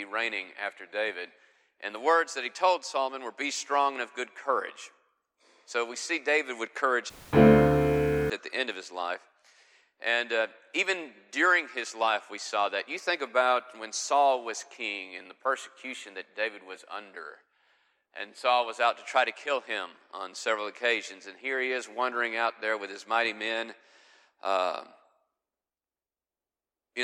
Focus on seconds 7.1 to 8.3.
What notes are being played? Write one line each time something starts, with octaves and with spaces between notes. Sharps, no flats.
D2 D3 A3 C4 F4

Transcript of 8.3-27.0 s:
at the end of his life. And uh, even during his life, we saw that. You think about when Saul was king and the persecution that David was under. And Saul was out to try to kill him on several occasions. And here he is wandering out there with his mighty men. Uh, you